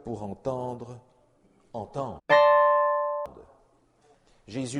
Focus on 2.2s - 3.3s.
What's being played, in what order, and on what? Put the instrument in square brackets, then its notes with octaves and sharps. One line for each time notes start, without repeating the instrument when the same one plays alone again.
[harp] D5 A5 C6 A6 A#6